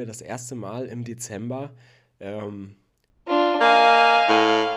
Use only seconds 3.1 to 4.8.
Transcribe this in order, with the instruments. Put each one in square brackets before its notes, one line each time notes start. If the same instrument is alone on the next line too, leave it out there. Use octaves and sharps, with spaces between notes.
[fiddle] D4 F4
[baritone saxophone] A#3 [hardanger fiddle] D#5 G#5 [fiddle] F5
[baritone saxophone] A2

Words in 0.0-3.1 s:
wir das erste Mal im Dezember, ähm,